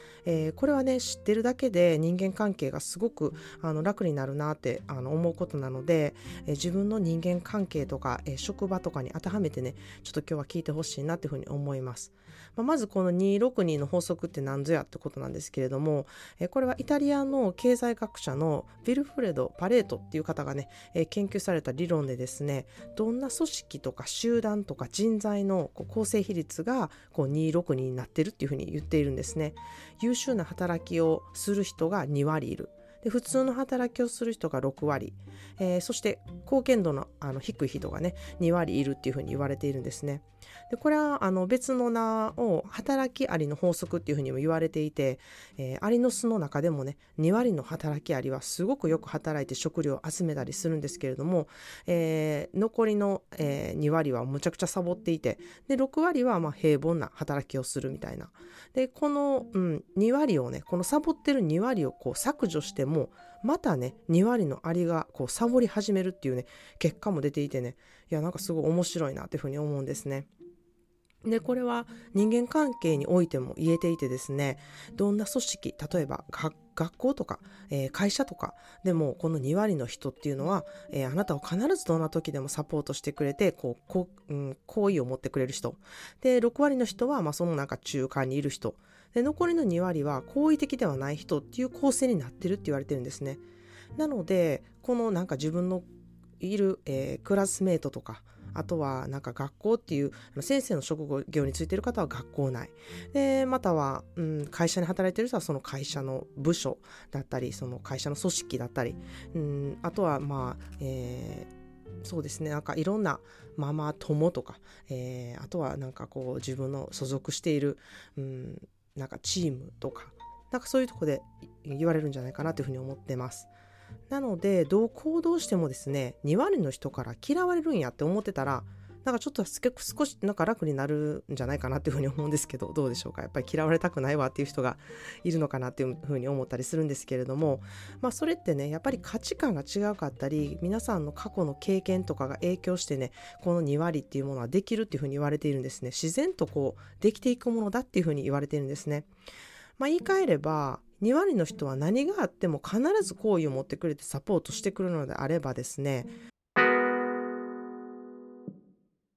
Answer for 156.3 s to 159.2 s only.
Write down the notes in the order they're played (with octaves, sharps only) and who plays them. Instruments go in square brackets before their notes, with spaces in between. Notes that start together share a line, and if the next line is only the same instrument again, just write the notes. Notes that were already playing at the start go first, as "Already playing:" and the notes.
[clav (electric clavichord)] G#3 B3 F#4 A#4 B4